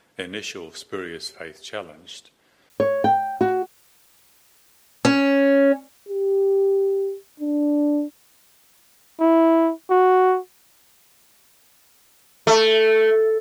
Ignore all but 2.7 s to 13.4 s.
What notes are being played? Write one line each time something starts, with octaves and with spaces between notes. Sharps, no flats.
C#5
G5
F#4
C#4
G4
D4
E4
F#4
A3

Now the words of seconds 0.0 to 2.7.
initial spurious faith challenged.